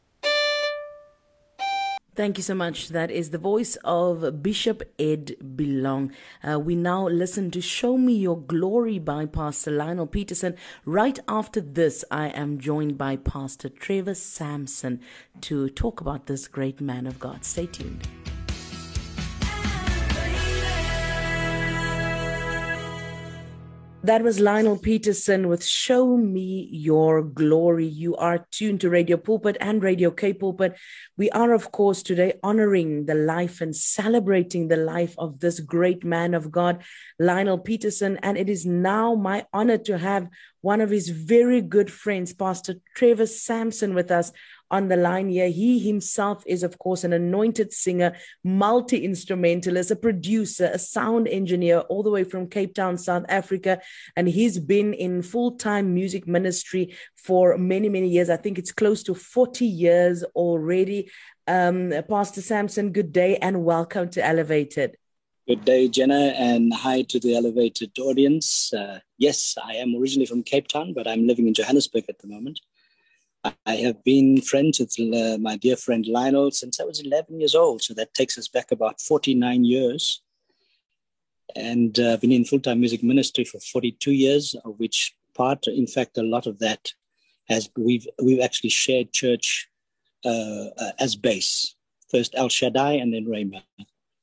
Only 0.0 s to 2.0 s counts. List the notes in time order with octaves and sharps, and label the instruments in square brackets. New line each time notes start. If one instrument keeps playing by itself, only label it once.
[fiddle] D5
G5